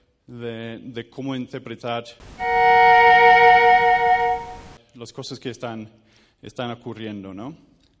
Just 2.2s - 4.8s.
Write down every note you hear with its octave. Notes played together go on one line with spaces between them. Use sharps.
A#4 F#5